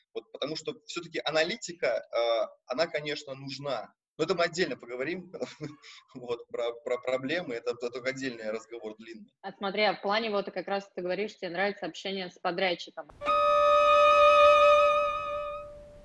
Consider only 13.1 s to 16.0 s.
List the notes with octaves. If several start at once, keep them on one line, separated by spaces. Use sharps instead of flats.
D5 D#6